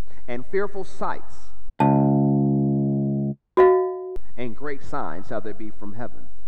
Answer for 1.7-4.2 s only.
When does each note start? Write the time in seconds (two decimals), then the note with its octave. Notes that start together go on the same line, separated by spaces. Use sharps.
1.80 C#2 A5
3.57 F#4 D#5 F5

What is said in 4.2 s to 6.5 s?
and great signs shall there be from heaven.